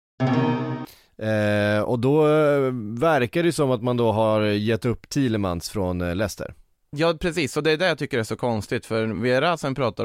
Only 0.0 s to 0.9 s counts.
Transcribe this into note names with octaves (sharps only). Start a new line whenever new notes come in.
C3
B2
D#3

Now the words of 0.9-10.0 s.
Eh, och då eh, verkar det som att man då har gett upp Thielemans från eh, Leicester. Ja, precis, och det är det jag tycker är så konstigt, för Vera som pratar